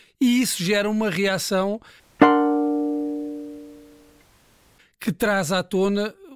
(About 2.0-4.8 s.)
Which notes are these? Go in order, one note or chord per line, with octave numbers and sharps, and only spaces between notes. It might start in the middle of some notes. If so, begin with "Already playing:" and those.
D4 A#4 F#5 C6